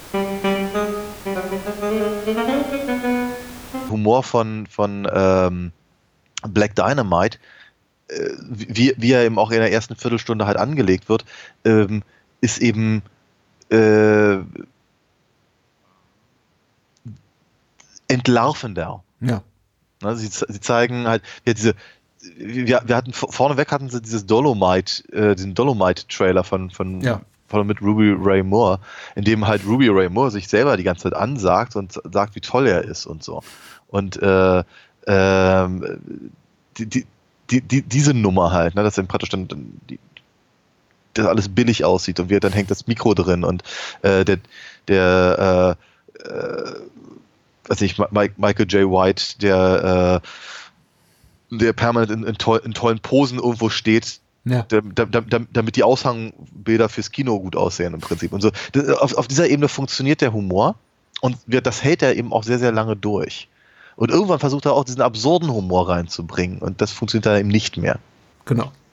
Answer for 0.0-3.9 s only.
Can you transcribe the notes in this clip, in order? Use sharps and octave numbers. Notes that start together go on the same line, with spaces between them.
G3
G3
G#3
G3
F#3
G3
G#3
G#3
A3
G#3
A3
A#3
C4
C#4
D4
C#4
B3
B3
C4